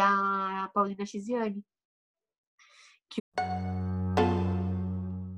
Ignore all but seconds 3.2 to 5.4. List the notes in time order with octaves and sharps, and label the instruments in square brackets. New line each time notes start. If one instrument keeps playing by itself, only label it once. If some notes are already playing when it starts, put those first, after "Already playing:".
[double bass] F#2 [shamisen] F#5
[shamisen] B3 F4 A4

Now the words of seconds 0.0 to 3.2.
a Paulina Chiziane. Que